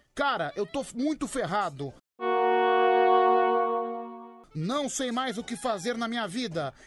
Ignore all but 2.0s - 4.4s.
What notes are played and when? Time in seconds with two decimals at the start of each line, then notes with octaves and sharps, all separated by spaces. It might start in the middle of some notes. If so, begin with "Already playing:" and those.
2.21 A#3 F#4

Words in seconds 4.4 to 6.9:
Não sei mais o que fazer na minha vida.